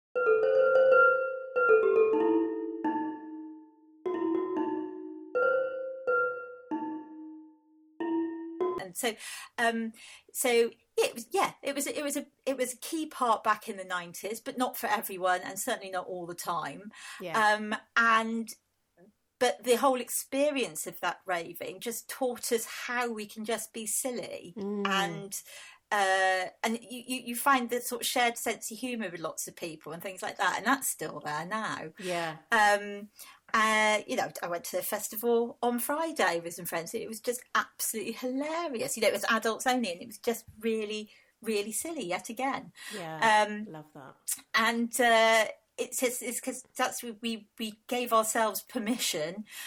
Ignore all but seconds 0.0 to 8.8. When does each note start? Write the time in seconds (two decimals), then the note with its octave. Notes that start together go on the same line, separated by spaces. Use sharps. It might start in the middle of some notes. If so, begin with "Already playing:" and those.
0.16 B4
0.26 A4
0.43 C5
0.55 C5
0.59 B4
0.75 C5
0.92 B4
1.56 B4
1.69 A4
1.83 G4
1.96 A4
2.13 D#4
2.20 E4
2.84 D#4
4.06 F#4
4.14 E4
4.35 F#4
4.57 D#4
5.35 B4
5.42 C5
6.07 B4
6.71 D#4
8.00 E4
8.61 F#4